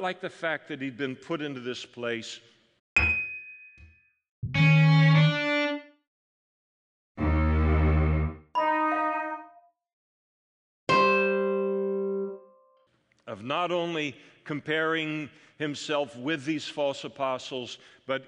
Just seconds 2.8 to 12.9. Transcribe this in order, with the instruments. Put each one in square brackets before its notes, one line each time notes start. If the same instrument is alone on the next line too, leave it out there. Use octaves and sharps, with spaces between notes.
[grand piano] D#7
[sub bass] B2
[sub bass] D#3 [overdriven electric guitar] C#4
[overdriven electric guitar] D4
[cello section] D#2
[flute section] D#4 [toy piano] B5
[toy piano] F5
[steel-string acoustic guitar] G3 [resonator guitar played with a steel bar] C5